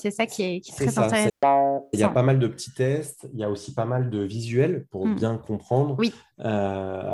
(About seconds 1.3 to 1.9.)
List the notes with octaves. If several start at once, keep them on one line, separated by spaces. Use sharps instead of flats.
C#3